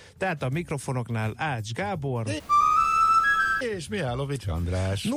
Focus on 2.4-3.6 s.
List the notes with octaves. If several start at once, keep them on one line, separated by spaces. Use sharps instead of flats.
D6
D#6
E6
G#6
G6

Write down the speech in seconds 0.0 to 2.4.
Tehát a mikrofonoknál Ács Gábor.